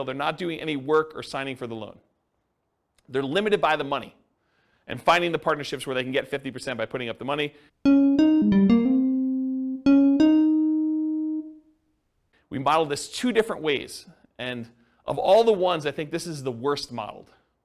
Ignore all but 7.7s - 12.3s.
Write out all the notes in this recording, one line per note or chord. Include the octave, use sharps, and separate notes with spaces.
C#4
D#4
G#3
G3
A#3
C4
C#4
D#4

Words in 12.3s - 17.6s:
We modeled this two different ways. And of all the ones, I think this is the worst modeled,